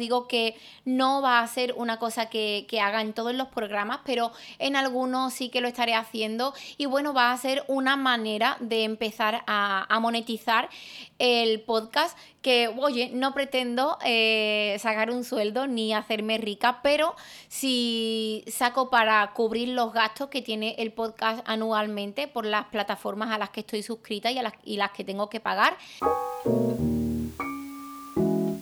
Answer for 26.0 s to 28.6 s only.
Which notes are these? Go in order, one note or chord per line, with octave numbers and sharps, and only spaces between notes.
B4 G5 G#5 C#6 D#6
B2 A3 A#3 C#5
D#2 A#2
C#4 D6 C#7
E3 G#3 C#4 F#4